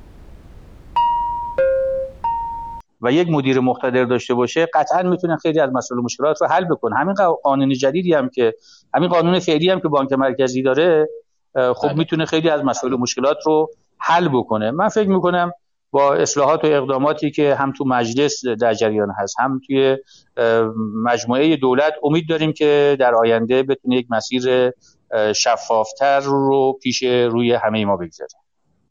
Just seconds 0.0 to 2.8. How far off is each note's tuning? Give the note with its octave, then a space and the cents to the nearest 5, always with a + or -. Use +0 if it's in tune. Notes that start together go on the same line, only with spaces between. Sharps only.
A#5 +30
C5 +30
A#5 -10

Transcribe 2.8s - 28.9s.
و یک مدیر مقتدر داشته باشه قطعا می‌تونه خیلی از مسائل مشکلات رو حل بکنه. همین قانون جدیدی هم که همین قانون فعلی هم که بانک مرکزی داره خب بله. می‌تونه خیلی از مسائل مشکلات رو حل بکنه. من فکر می‌کنم با اصلاحات و اقداماتی که هم تو مجلس در جریان هست هم توی مجموعه دولت امید داریم که در آینده بتونه یک مسیر شفافتر رو پیش روی همه ما بگذاره.